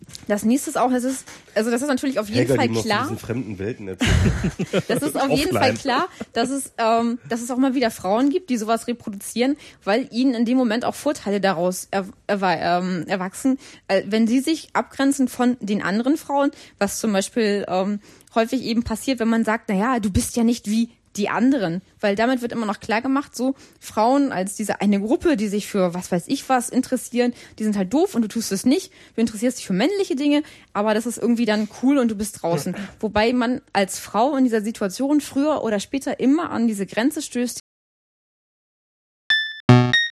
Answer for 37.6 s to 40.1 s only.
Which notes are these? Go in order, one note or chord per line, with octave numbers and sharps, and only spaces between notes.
A6
B2
A#6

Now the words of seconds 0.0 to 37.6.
das nächste ist auch, es ist, also das ist natürlich auf jeden Helga, Fall klar. Die fremden Welten das ist auf jeden Fall klar, dass es, ähm, dass es auch mal wieder Frauen gibt, die sowas reproduzieren, weil ihnen in dem Moment auch Vorteile daraus er, er, ähm, erwachsen, äh, wenn sie sich abgrenzen von den anderen Frauen, was zum Beispiel ähm, häufig eben passiert, wenn man sagt, na ja, du bist ja nicht wie die anderen, weil damit wird immer noch klar gemacht, so Frauen als diese eine Gruppe, die sich für was weiß ich was interessieren, die sind halt doof und du tust es nicht. Du interessierst dich für männliche Dinge, aber das ist irgendwie dann cool und du bist draußen. Wobei man als Frau in dieser Situation früher oder später immer an diese Grenze stößt,